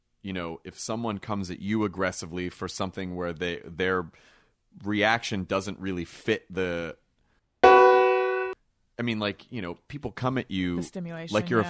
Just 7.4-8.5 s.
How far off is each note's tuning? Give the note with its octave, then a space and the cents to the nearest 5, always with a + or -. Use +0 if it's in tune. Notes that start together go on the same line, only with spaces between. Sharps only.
F#4 +30 B4 +0